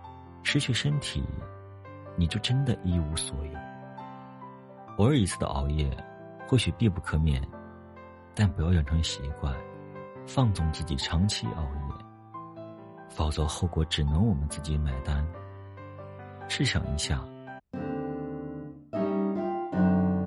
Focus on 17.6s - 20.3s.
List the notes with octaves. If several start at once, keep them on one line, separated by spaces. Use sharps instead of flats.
D#2 D3 C4
G3 C#4 D#4 D#5 E5
F4 E5 G5
F#2 D3 C4 D4 D#4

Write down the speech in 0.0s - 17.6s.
失去身体，你就真的一无所有。偶尔一次的熬夜，或许必不可免，但不要养成习惯，放纵自己长期熬夜，否则后果只能我们自己买单。试想一下，